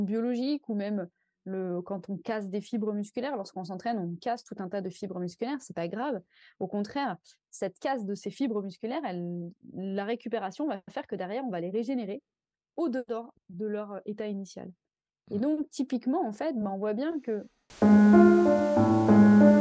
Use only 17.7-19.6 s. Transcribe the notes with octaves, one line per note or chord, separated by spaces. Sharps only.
G#3
F4
D4
A2
G#3
D4